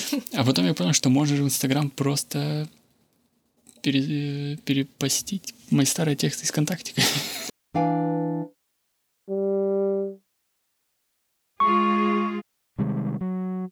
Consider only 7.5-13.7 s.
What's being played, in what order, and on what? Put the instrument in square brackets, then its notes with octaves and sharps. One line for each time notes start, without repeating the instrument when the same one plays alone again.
[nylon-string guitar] E3 D4 B4 F5 G5 G#5
[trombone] G3
[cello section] G#3 F4 G#4 [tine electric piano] C#6
[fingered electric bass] C3 D#3 G3 G#3
F#3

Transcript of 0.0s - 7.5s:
А потом я понял, что можно же в Инстаграм просто пере- перепостить мои старые тексты из ВКонтактика.